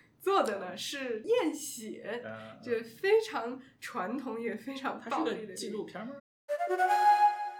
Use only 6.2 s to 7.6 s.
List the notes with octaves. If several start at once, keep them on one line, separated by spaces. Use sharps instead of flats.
D5
F5
F#4
F#5
G#5